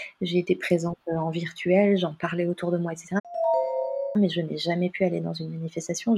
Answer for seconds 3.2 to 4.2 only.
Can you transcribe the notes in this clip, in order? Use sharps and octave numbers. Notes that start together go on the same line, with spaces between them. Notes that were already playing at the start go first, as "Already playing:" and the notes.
F5
E5
A#5
C5
C#5